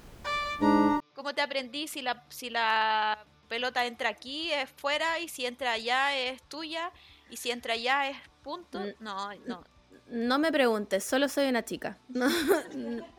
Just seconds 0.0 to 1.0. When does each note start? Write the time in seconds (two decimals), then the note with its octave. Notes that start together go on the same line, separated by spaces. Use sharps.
0.25 D5
0.61 G#2 D4 A#5